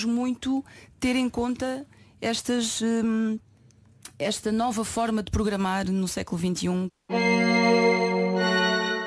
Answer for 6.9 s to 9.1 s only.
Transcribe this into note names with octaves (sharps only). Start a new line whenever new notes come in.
F#3 A#3 C7
A3 F#6 A#6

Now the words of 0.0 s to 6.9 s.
muito ter em conta estas hum, esta nova forma de programar no século XXI